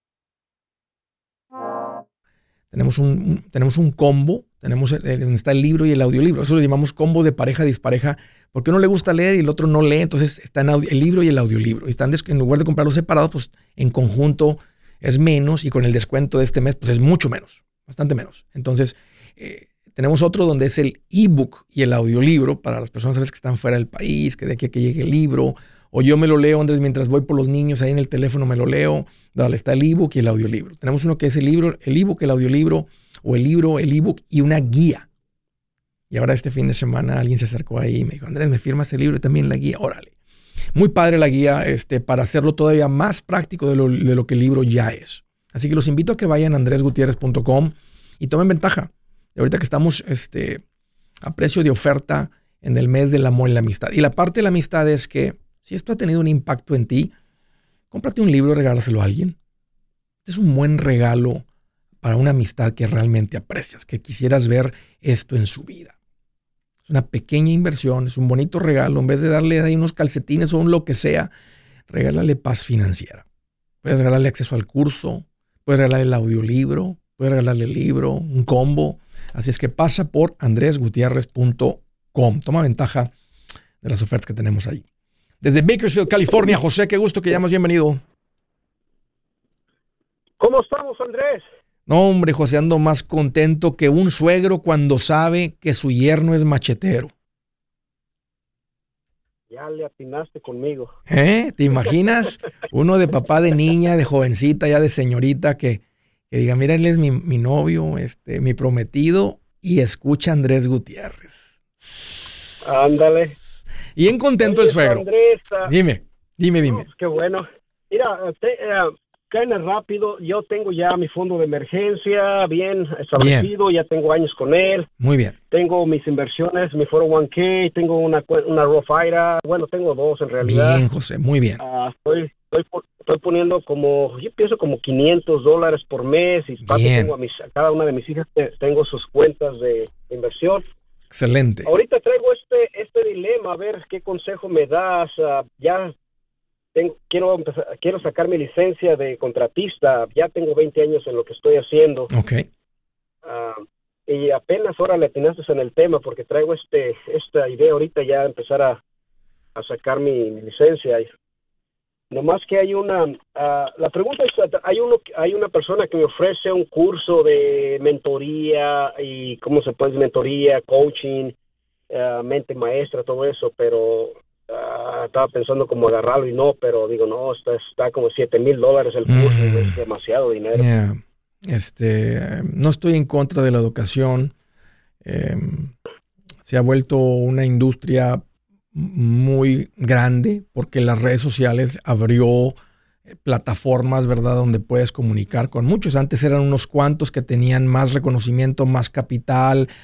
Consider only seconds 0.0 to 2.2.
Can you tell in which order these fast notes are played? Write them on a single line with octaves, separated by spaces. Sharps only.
C4 A#2 A#3 G#3 C#3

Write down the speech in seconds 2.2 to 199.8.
Tenemos un, tenemos un combo, tenemos donde está el libro y el audiolibro. Eso lo llamamos combo de pareja dispareja, porque uno le gusta leer y el otro no lee, entonces está en el libro y el audiolibro. Y están en lugar de comprarlos separados, pues en conjunto es menos y con el descuento de este mes, pues es mucho menos bastante menos. Entonces, eh, tenemos otro donde es el ebook y el audiolibro para las personas que están fuera del país, que de aquí a que llegue el libro, o yo me lo leo, Andrés, mientras voy por los niños ahí en el teléfono me lo leo. Dale, está el ebook y el audiolibro. Tenemos uno que es el libro, el ebook, el audiolibro, o el libro, el ebook y una guía. Y ahora este fin de semana alguien se acercó ahí y me dijo, Andrés, ¿me firmas el libro y también la guía? Órale. Muy padre la guía este, para hacerlo todavía más práctico de lo, de lo que el libro ya es. Así que los invito a que vayan a andresgutierrez.com y tomen ventaja. ahorita que estamos este, a precio de oferta en el mes del amor y la amistad. Y la parte de la amistad es que si esto ha tenido un impacto en ti, cómprate un libro y regálaselo a alguien. Este es un buen regalo para una amistad que realmente aprecias, que quisieras ver esto en su vida. Es una pequeña inversión, es un bonito regalo. En vez de darle ahí unos calcetines o un lo que sea, regálale paz financiera. Puedes regalarle acceso al curso, puedes regalarle el audiolibro, puedes regalarle el libro, un combo. Así es que pasa por andresgutierrez.com. Toma ventaja de las ofertas que tenemos ahí. Desde Bakersfield, California, José, qué gusto que llamas, bienvenido. ¿Cómo estamos, Andrés? No, hombre, José, ando más contento que un suegro cuando sabe que su yerno es machetero. Ya le atinaste conmigo. ¿Eh? ¿Te imaginas? Uno de papá de niña, de jovencita, ya de señorita, que, diga, mira, él es mi, novio, este, mi prometido, y escucha a Andrés Gutiérrez. Ándale. Y en contento el suegro. Ah, dime, dime, dime. qué bueno. Mira, te, uh, rápido. Yo tengo ya mi fondo de emergencia bien establecido, ya tengo años con él. Muy bien. Tengo mis inversiones, mi 401k, tengo una, una Roth IRA. Bueno, tengo dos en realidad. Bien, José, muy bien. Ah, estoy, estoy, poniendo como, yo pienso como 500 dólares por mes y tengo a, mis, cada una de mis hijas tengo sus cuentas de inversión. Excelente. Ahorita traigo este, este dilema, a ver qué consejo me das. Uh, ya quiero, quiero sacar mi licencia de contratista, ya tengo 20 años en lo que estoy haciendo. Ok. Ah, y apenas ahora le atinaste en el tema porque traigo este esta idea ahorita ya empezar a, a sacar mi, licencia. Nomás que hay una, ah, la pregunta es, hay uno, hay una persona que me ofrece un curso de mentoría y cómo se puede mentoría, coaching, ah, mente maestra, todo eso, pero Ah, estaba pensando como agarrarlo y no, pero digo, no, está, está como 7 mil dólares el curso, mm. es demasiado dinero. Este, no estoy en contra de la educación. Em, se ha vuelto una industria muy grande porque las redes sociales abrió plataformas, ¿verdad? Donde puedes comunicar con muchos. Antes eran unos cuantos que tenían más reconocimiento, más capital,